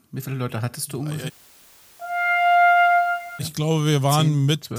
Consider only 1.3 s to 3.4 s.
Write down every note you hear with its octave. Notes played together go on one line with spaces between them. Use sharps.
F5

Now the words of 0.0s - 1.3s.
Wie viele Leute hattest du ungefähr?